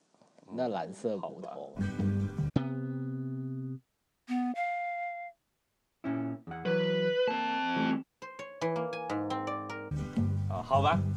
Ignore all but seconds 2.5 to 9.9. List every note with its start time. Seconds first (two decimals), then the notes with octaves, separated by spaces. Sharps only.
2.56 C3 B3
4.28 B3
4.55 F5
6.04 A#2 C#4 E4
6.47 E2 F#5
6.66 E3 F#3 B4
7.28 A#3 C4 A5
7.76 E3 G3 A3
8.22 C5
8.39 C#5
8.61 E3
8.76 A#3
8.93 G#5
9.10 G#2
9.30 C4
9.47 D5
9.70 A#4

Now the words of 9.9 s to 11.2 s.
啊，好吧，